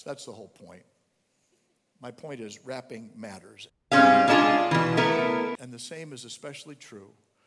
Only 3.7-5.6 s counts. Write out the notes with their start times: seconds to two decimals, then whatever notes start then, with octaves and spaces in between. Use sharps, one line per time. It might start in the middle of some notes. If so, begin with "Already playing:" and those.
3.92 G#2 G3 C4 C#4 G#4 F5
4.28 F#3 G#3 D4 E4 F4 G#4
4.71 B2 E3
4.97 A3 B3 E4 A#4